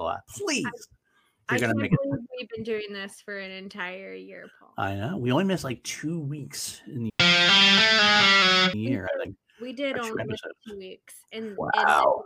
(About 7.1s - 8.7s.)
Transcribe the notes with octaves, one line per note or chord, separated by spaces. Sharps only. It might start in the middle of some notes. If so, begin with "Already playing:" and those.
F3
G3
A3
G#3
G3
F#3